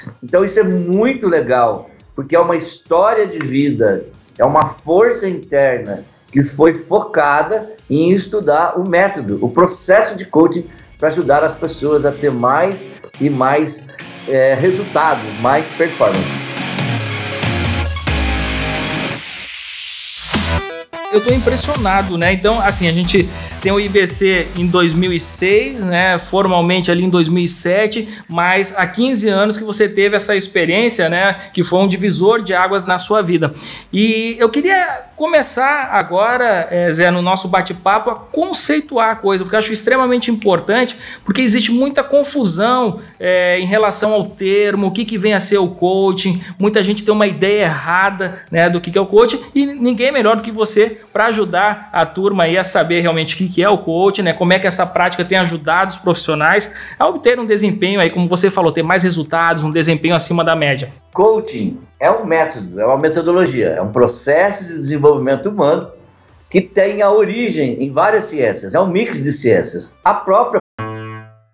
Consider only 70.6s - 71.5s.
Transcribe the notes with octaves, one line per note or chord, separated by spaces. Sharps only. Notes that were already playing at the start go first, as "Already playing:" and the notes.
A2